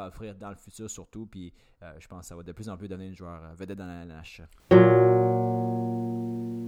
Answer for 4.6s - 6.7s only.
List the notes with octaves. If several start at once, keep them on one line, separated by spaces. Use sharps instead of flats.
A#2 F#3